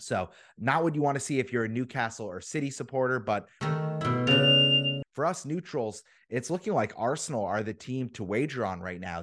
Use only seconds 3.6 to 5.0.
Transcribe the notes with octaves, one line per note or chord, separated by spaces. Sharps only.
D#3 A3
B2 E4
C#3 D4 F7